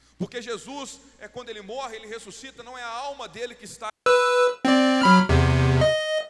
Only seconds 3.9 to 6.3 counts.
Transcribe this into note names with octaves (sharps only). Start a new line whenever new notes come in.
B4 E6
C4 D5
F#3 B5 F6
E2 C3
D#5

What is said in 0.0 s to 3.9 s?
Porque Jesus, é quando ele morre, ele ressuscita, não é a alma dele que está